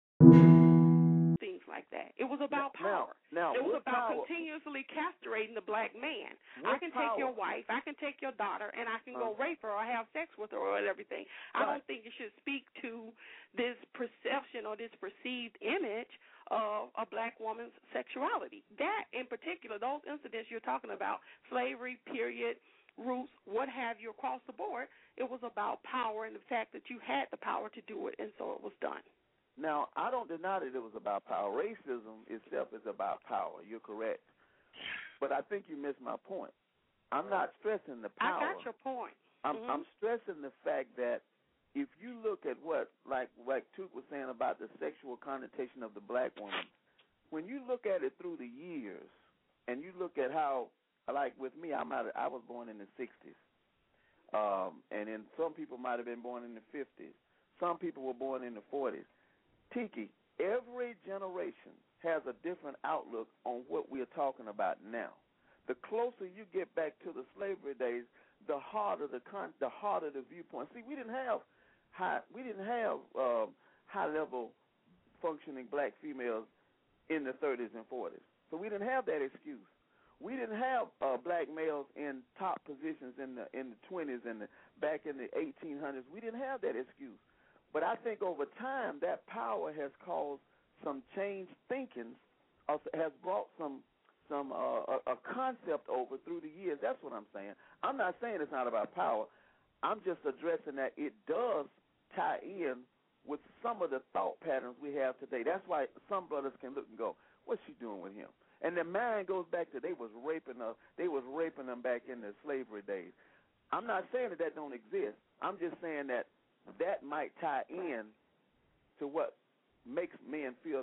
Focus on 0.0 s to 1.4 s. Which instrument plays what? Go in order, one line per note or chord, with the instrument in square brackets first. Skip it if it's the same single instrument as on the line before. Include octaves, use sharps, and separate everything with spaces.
[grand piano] E3 B3 E4